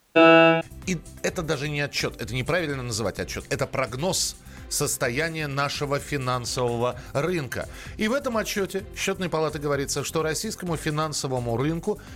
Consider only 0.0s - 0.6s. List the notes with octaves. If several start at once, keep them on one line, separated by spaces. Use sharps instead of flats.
E3